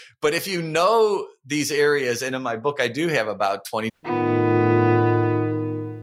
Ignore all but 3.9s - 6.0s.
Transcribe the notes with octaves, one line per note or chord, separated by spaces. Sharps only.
A2 D#3 B3 F4